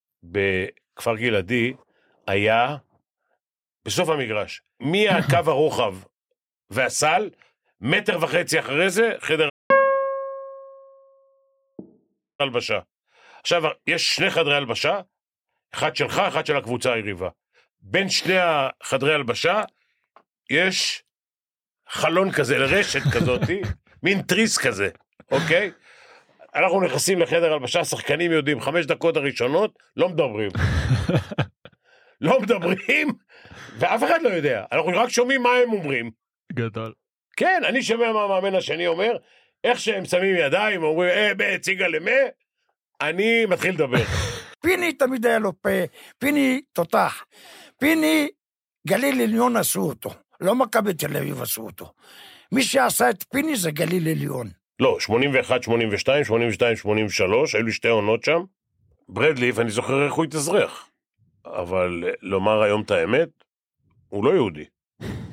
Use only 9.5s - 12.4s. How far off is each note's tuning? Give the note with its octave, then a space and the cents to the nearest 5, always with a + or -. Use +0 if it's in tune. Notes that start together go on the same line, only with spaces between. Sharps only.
C#5 -40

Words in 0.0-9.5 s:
בכפר גלעדי היה בסוף המגרש. מהקו הרוחב והסל, מטר וחצי אחרי זה, חדר